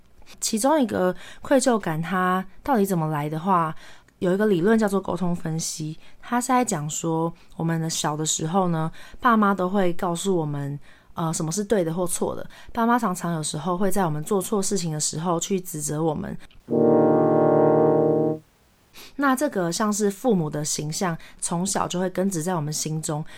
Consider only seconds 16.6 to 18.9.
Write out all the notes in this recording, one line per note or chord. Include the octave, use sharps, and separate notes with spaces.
D#2 A#2 D3 D#3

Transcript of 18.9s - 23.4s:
那这个像是父母的形象，从小就会根植在我们心中。